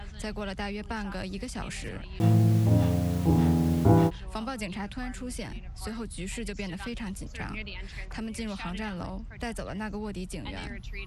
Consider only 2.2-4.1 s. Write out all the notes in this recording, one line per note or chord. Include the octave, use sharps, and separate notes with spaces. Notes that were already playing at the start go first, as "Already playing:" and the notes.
Already playing: A2 E3 F3
F2 D3
E2 D3 E3
G2 E3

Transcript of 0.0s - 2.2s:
再过了大约半个一个小时，